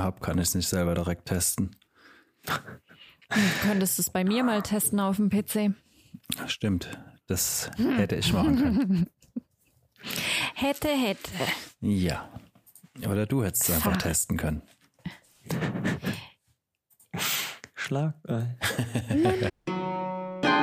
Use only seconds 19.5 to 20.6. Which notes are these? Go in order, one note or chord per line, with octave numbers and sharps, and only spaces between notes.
F#3
D4 G#4 G5 C6